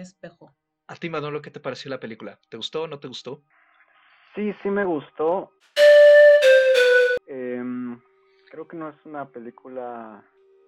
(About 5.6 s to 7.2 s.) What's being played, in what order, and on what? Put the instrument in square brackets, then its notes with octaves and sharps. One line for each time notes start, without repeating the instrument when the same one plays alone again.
[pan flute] D5
C5
B4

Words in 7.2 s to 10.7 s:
Em, creo que no es una película